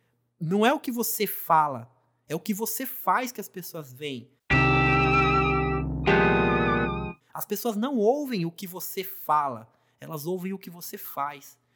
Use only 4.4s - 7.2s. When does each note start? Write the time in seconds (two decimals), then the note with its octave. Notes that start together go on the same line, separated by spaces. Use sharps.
4.51 C2 C3 D#3 G4 E6
6.07 A#2 F3 G#3 B3 G4 D#6